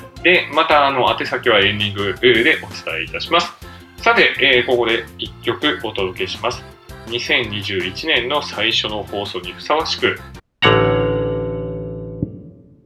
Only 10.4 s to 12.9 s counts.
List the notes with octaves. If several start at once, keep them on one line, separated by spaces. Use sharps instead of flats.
A1 D3 C#5 F#5 A#5